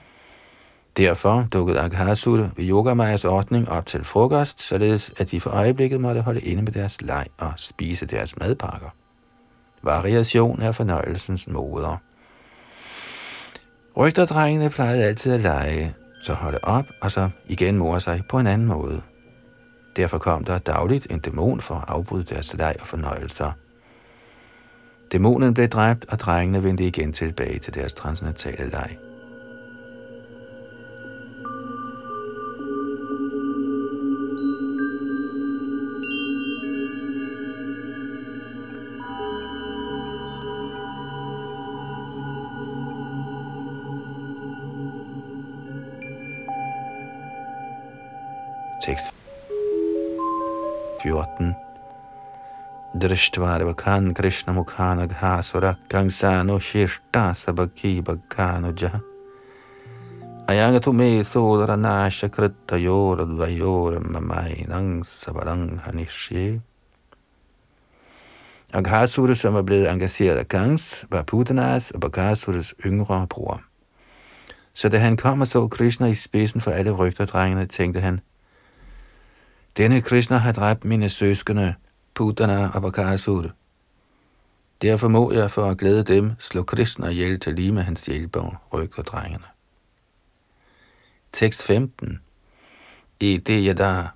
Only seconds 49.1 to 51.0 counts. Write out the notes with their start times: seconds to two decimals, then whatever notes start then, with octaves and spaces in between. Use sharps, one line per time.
49.27 C#5
49.50 G#4
49.72 E4
49.95 C#5
50.18 C6
50.40 C#5
50.63 D5